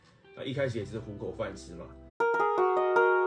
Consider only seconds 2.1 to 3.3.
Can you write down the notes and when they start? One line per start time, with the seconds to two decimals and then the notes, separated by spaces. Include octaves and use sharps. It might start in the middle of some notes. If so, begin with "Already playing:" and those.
2.20 A#4
2.34 A#4
2.40 G#4
2.58 F#4
2.77 D#5
2.96 A#4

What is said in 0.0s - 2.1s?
啊，一开始也是糊口饭吃嘛，